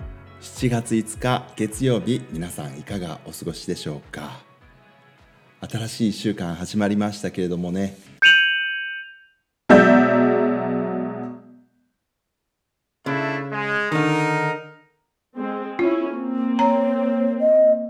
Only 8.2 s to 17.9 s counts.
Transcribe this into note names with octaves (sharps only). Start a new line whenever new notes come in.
G6 C#7 D#7 F7 F#7
B2 F#3 G#3 D5 E5 G6
C#3 A3 D4 E4
G#3
D3 D#3 D#4 A#4
G#3 C4
C#4 E4 F4
A#3 C4
C#5 A#5
D#5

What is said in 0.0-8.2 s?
7月5日月曜日、皆さんいかがお過ごしでしょうか？新しい1週間始まりましたけれどもね、